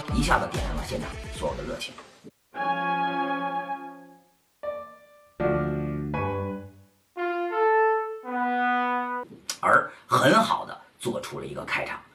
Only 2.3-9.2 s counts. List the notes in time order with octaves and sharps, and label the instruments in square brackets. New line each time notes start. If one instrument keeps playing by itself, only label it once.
[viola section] F3 C#4 G#5
[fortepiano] D5
[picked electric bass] D2 [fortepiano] F3 D4 F#4
[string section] G2 [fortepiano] B4 G#5 C#6
[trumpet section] F4
A4
B3